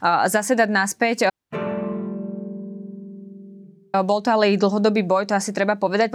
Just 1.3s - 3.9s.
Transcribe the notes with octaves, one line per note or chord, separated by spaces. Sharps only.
D#3 F3 G3 A3 A4 D5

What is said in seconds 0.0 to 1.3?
zasedať naspäť.